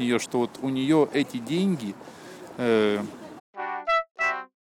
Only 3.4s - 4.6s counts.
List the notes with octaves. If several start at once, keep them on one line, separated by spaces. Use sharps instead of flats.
G3 D4 F#4
E5
G3 C4 F#4 E5